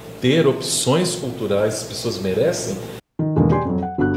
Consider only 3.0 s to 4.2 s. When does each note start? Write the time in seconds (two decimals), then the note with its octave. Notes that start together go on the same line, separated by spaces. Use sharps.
3.19 D#3
3.36 E2 B2 D3 D#3 G#3 A#3
3.51 G4 D5 G#5 C6
3.65 F2 F#3
3.82 F#5
3.98 G1 B3 D4 F#4 F#6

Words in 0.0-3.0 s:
ter opções culturais, as pessoas merecem